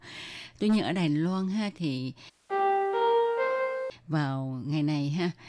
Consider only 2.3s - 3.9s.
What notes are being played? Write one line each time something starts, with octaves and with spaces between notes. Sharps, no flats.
G4
A#4
C5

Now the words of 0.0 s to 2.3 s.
Tuy nhiên ở Đài Loan ha thì